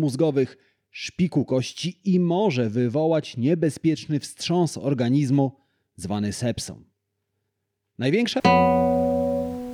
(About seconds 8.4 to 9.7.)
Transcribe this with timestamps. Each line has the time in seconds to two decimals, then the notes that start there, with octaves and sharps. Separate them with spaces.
8.45 F2 B3 C#5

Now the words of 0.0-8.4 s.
mózgowych, szpiku kości i może wywołać niebezpieczny wstrząs organizmu zwany sepsą. Największa